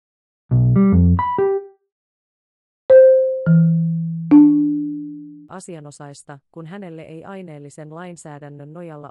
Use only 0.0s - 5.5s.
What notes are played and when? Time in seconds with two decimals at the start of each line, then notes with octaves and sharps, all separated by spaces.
0.51 B1
0.76 G3
0.92 F2
1.19 B5
1.38 G4
2.90 C5
3.47 E3
4.31 D4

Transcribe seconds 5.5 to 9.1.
asianosaista, kun hänelle ei aineellisen lainsäädännön nojalla